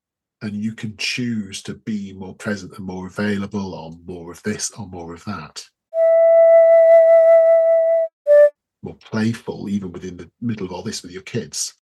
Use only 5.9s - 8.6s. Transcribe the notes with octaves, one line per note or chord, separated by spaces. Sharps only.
E5
D5